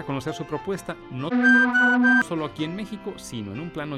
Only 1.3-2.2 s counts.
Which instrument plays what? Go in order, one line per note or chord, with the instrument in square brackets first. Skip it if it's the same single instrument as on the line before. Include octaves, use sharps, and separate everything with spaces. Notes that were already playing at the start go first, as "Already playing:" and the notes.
Already playing: [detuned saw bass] B3
[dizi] G6
F#6
G6